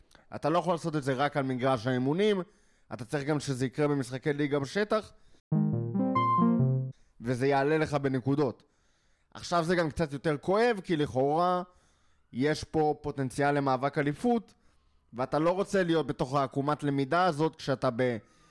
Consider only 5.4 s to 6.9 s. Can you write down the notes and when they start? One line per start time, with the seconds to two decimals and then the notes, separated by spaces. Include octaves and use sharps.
5.52 D#3 G#3
5.73 A#2
5.94 G3 C4
6.15 A#2 C6
6.38 F3 A#3
6.59 C3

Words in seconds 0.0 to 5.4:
ואתה לא יכול לעשות את זה רק על מגרש האימונים, אתה צריך גם שזה יקרה במשחקי ליגה בשטח,